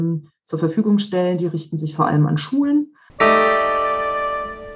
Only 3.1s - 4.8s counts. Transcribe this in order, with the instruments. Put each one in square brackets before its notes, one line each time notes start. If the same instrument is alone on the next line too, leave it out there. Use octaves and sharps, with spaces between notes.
[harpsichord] A3 D#4 G4 [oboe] D5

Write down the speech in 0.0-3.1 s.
zur Verfügung stellen. Die richten sich vor allem an Schulen.